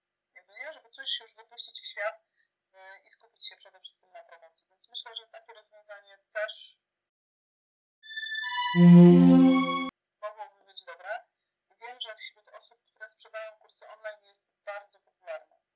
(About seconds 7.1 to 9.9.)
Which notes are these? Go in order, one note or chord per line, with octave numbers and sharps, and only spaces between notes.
A6
B5
F3
C4
C#6